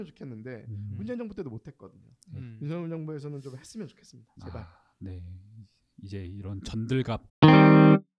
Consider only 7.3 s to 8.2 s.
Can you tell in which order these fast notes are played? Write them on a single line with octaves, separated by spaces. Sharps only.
D#3 C4 G3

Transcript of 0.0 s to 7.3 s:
좋겠는데 음. 문재인 정부 때도 못했거든요. 음. 윤석열 정부에서는 좀 했으면 좋겠습니다. 제발. 아, 네. 이제 이런 전들갑